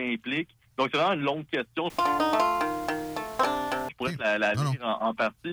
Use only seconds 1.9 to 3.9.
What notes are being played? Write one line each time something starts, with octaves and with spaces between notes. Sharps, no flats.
F4
D3
D#4
A3
F4
D#3
D#3
A3
C4
C3 D4
C3